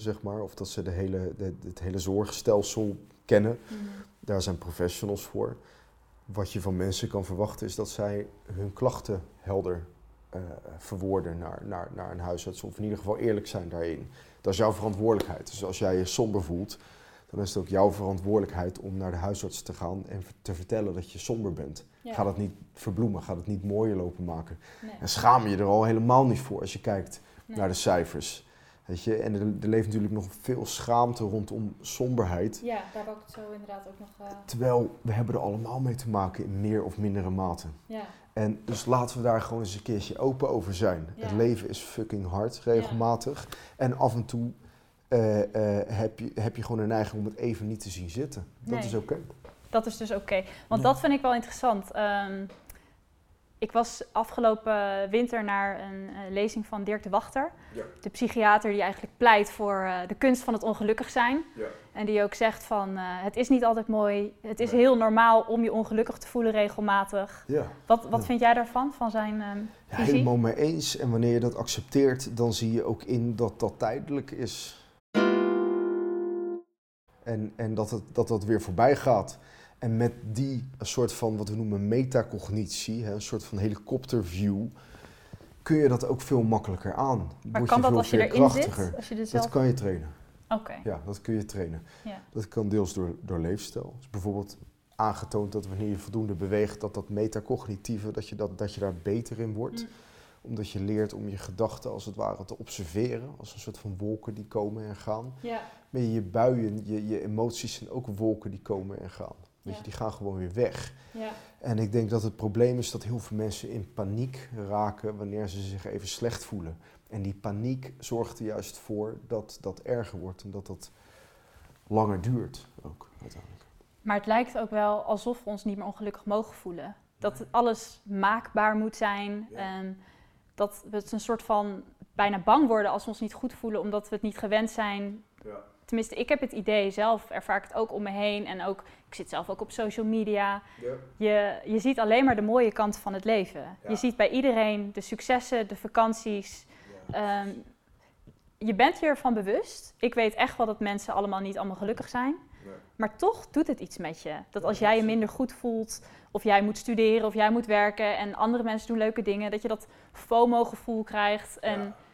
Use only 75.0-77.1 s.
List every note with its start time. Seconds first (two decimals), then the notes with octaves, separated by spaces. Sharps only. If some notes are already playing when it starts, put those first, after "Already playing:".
75.14 G#3 A#3 B3 E4 F4 G4